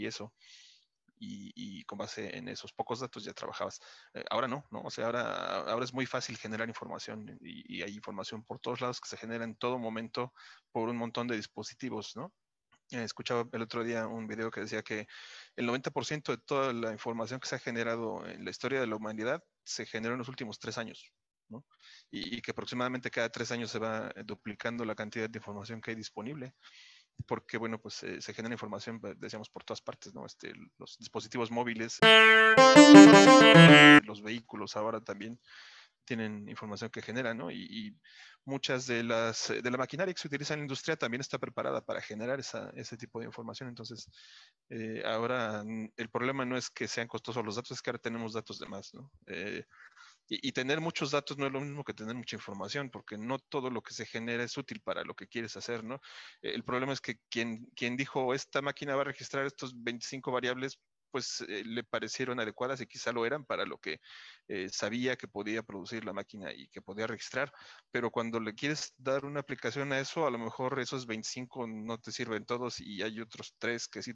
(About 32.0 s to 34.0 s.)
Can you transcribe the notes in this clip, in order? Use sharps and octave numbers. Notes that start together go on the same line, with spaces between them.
A3
C4
D4
G3
A3
G3
C4
A3
E3
D3